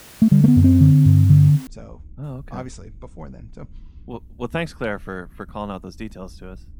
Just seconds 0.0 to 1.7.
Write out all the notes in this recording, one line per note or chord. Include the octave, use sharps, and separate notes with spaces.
A3
D3 G3
A3
B3
F#2
C4
D3
G2
D3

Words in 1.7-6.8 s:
So Oh, okay. obviously before then. So Well, well, thanks, Claire, for for calling out those details to us.